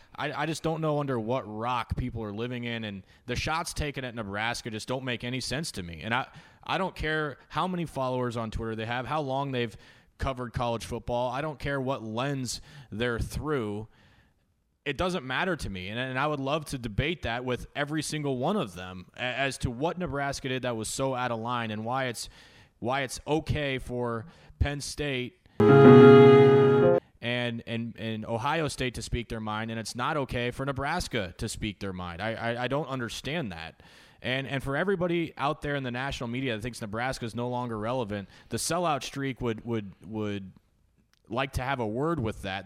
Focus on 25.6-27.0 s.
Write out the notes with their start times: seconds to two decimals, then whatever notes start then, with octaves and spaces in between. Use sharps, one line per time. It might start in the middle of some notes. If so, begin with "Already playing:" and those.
Already playing: A2 G#4
25.69 C#3
25.85 B2
26.01 C#3
26.82 F3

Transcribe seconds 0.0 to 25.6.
I, I just don't know under what rock people are living in, and the shots taken at Nebraska just don't make any sense to me. And I I don't care how many followers on Twitter they have, how long they've covered college football. I don't care what lens they're through it doesn't matter to me. And, and I would love to debate that with every single one of them as to what Nebraska did that was so out of line and why it's why it's okay for Penn State